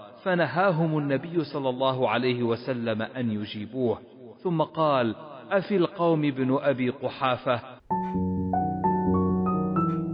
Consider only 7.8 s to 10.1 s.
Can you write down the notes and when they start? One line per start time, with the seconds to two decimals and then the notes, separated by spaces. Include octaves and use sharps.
7.90 F#3 A5
8.14 F#2
8.37 F#2
8.53 F#5
8.61 D#3
8.84 F#3 A5
9.06 F#2
9.14 C#6
9.29 F#2
9.46 D#6
9.53 D#3
9.76 E3 E6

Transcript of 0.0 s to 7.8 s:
فنهاهم النبي صلى الله عليه وسلم أن يجيبوه. ثم قال أفي القوم ابن أبي قحافة